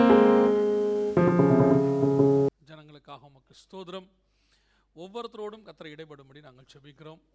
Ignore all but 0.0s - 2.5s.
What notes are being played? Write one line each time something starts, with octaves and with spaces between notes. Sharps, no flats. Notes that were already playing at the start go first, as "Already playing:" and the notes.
Already playing: A#3 C4
G#3
F3
F3
C#3
C3
C#3
C#3
C#3
C#3